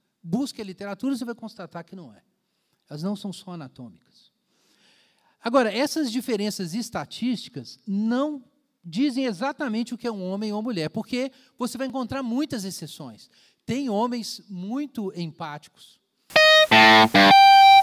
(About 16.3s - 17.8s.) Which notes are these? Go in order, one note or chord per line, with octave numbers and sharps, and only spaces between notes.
D#5
A2
G2
G5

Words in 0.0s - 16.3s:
Busque a literatura, você vai constatar que não é. Elas não são só anatômicas. Agora, essas diferenças estatísticas não dizem exatamente o que é um homem ou uma mulher, porque você vai encontrar muitas exceções. Tem homens muito empáticos,